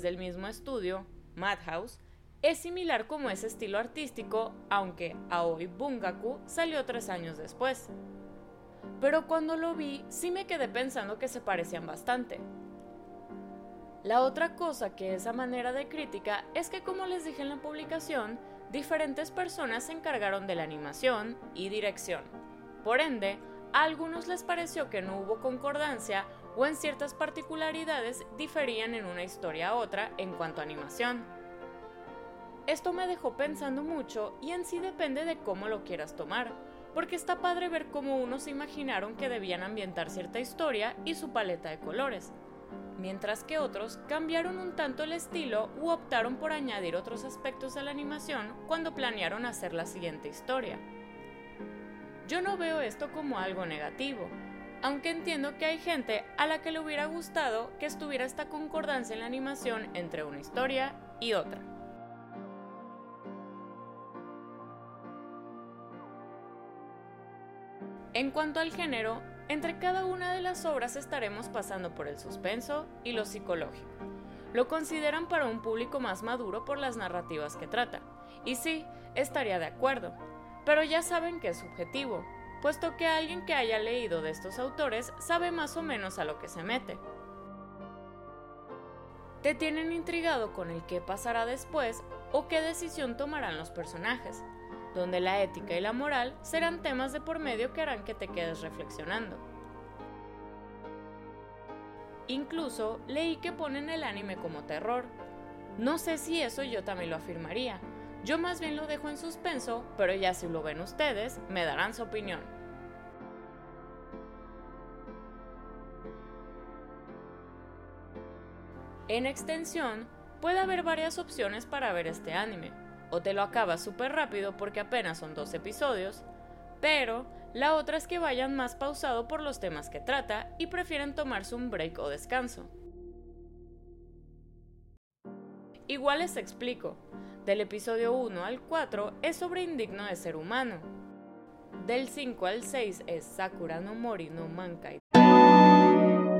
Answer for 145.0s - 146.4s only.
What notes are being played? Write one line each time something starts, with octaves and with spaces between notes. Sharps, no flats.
F#3 A3 B3 D4 D#4 D#5 A5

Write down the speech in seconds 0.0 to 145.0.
del mismo estudio, Madhouse, es similar como ese estilo artístico, aunque Aoi Bungaku salió tres años después. Pero cuando lo vi, sí me quedé pensando que se parecían bastante. La otra cosa que esa manera de crítica es que como les dije en la publicación, diferentes personas se encargaron de la animación y dirección. Por ende, a algunos les pareció que no hubo concordancia o en ciertas particularidades diferían en una historia a otra en cuanto a animación. Esto me dejó pensando mucho y en sí depende de cómo lo quieras tomar, porque está padre ver cómo unos imaginaron que debían ambientar cierta historia y su paleta de colores, mientras que otros cambiaron un tanto el estilo u optaron por añadir otros aspectos a la animación cuando planearon hacer la siguiente historia. Yo no veo esto como algo negativo, aunque entiendo que hay gente a la que le hubiera gustado que estuviera esta concordancia en la animación entre una historia y otra. En cuanto al género, entre cada una de las obras estaremos pasando por el suspenso y lo psicológico. Lo consideran para un público más maduro por las narrativas que trata. Y sí, estaría de acuerdo, pero ya saben que es subjetivo, puesto que alguien que haya leído de estos autores sabe más o menos a lo que se mete. Te tienen intrigado con el qué pasará después o qué decisión tomarán los personajes, donde la ética y la moral serán temas de por medio que harán que te quedes reflexionando. Incluso leí que ponen el anime como terror. No sé si eso yo también lo afirmaría, yo más bien lo dejo en suspenso, pero ya si lo ven ustedes, me darán su opinión. En extensión, puede haber varias opciones para ver este anime. O te lo acabas súper rápido porque apenas son dos episodios, pero la otra es que vayan más pausado por los temas que trata y prefieren tomarse un break o descanso. Igual les explico, del episodio 1 al 4 es sobre Indigno de Ser Humano. Del 5 al 6 es Sakura no Mori no Mankai